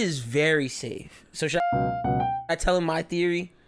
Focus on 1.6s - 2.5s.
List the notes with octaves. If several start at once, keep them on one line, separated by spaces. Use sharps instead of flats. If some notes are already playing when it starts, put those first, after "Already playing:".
Already playing: F5
C#2 B2 F#3
C#2 B2 F#3 F#5
G5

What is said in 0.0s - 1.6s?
is very safe. So should